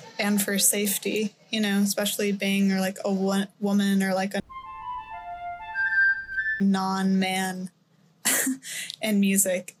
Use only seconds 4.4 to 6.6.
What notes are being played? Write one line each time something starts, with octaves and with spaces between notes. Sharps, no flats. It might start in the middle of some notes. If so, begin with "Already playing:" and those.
C6
A5
B5
A5
F5
F5
A5
G6
A6
G6
G6
A6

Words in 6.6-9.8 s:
non-man in music.